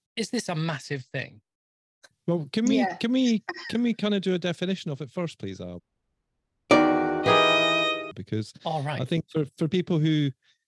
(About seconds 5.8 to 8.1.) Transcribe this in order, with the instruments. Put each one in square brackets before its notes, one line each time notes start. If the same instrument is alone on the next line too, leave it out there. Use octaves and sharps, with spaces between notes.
[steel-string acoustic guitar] E2 F#4 [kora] D#3 [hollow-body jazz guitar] D5
[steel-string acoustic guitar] E3 [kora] G4 G#4 A#4 [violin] D#5